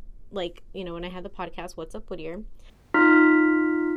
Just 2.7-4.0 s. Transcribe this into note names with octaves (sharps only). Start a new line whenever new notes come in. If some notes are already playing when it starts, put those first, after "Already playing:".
D#4 F4 F6 B6